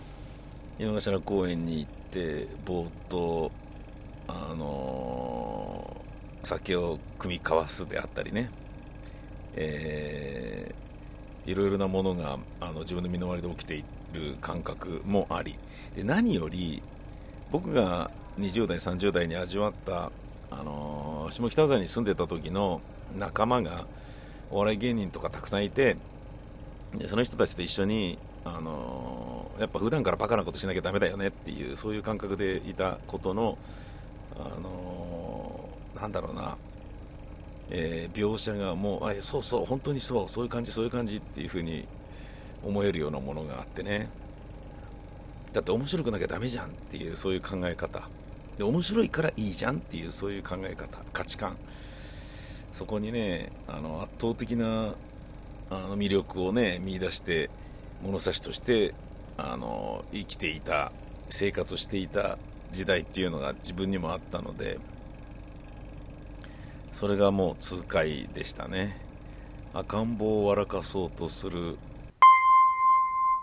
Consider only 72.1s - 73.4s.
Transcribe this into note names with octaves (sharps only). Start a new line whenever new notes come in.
C6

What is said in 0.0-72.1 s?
井の頭公園に行ってぼーっとあのー、酒を酌み交わすであったりね。えー、いろいろなものがあの自分の身の回りで起きている感覚もあり。で何より 僕が20代、30代に味わった、あのー、下北沢に住んでた時の仲間がお笑い芸人とかたくさんいてでその人たちと一緒に、あのー、やっぱ普段からバカなことしなきゃだめだよねっていうそういう感覚でいたことの、あのー、なんだろうなえー、描写がもうあそうそう本当にそうそういう感じそういう感じっていう風に思えるようなものがあってね。だって面白くなきゃダメじゃんっていうそういう考え方。で面白いからいいじゃんっていうそういう考え方価値観。そこにねあの圧倒的なあの魅力をね見出して物差しとしてあの生きていた生活をしていた時代っていうのが自分にもあったのでそれがもう痛快でしたね。赤ん坊を笑かそうとする